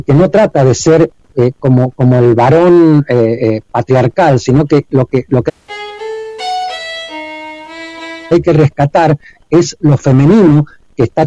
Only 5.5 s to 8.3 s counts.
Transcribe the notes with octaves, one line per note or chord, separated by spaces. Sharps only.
G#4
A4
F#5
E5
D#4
E4
E4